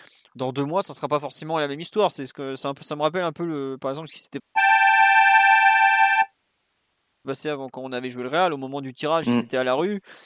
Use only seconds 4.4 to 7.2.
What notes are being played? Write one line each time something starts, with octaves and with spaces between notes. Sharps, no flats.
G5 A5